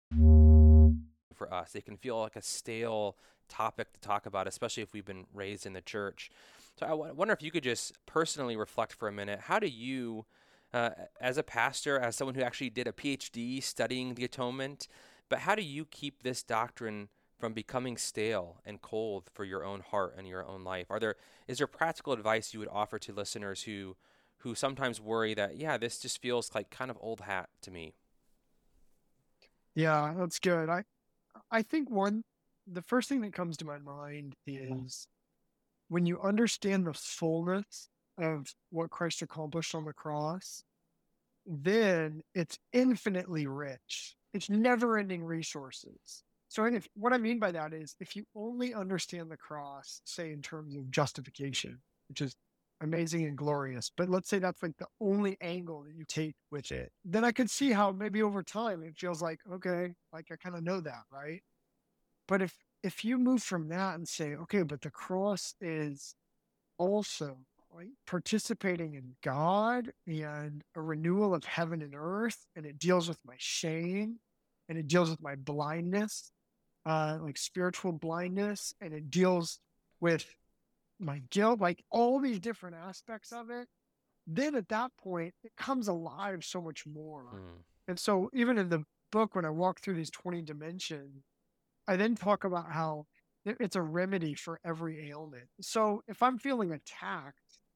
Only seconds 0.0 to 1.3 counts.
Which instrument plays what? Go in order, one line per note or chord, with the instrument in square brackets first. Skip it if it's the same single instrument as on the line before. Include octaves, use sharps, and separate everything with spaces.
[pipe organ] D#2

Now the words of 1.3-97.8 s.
for us. It can feel like a stale topic to talk about, especially if we've been raised in the church. So I w- wonder if you could just personally reflect for a minute. How do you, uh, as a pastor, as someone who actually did a PhD studying the atonement, but how do you keep this doctrine from becoming stale and cold for your own heart and your own life? Are there is there practical advice you would offer to listeners who who sometimes worry that yeah, this just feels like kind of old hat to me? Yeah, that's good. I I think one the first thing that comes to my mind mm-hmm. is when you understand the fullness of what Christ accomplished on the cross, then it's infinitely rich. It's never ending resources. So, if, what I mean by that is if you only understand the cross, say in terms of justification, which is amazing and glorious, but let's say that's like the only angle that you take with it, then I could see how maybe over time it feels like, okay, like I kind of know that, right? But if if you move from that and say, okay, but the cross is also right, participating in God and a renewal of heaven and earth, and it deals with my shame and it deals with my blindness, uh, like spiritual blindness, and it deals with my guilt, like all these different aspects of it. Then at that point, it comes alive so much more. Mm. And so, even in the book, when I walk through these 20 dimensions, I then talk about how it's a remedy for every ailment. So if I'm feeling attacked,